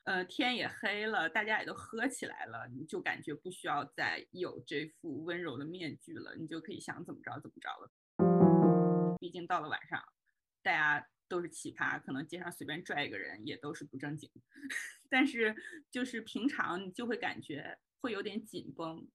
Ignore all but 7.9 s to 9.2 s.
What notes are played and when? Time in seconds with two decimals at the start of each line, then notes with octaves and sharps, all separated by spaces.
8.19 F3 G3
8.40 E3 F#3
8.61 D#3 F3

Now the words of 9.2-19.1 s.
毕竟到了晚上，大家都是奇葩，可能街上随便拽一个人也都是不正经。但是就是平常你就会感觉会有点紧绷。